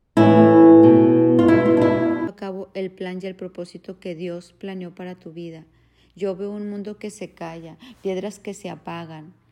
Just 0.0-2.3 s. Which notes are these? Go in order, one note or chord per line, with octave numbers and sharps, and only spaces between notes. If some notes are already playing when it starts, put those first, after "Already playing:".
A2 E3 E4
B2
F4
B2 E4
F4
D4
E4